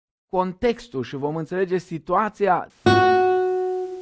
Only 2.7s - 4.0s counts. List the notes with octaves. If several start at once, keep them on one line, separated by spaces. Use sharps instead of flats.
F#4